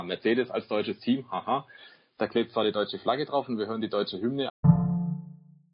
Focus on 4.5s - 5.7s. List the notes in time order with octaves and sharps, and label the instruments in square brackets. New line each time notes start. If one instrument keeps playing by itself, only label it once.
[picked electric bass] D3 F3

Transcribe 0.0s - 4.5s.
Mercedes als deutsches Team, haha, da klebt zwar die deutsche Flagge drauf und wir hören die deutsche Hymne,